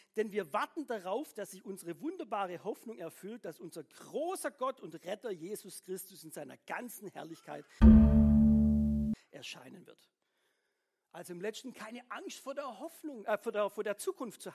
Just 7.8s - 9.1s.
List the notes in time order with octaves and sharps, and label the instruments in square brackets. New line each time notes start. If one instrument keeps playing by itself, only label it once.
[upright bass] D2 A3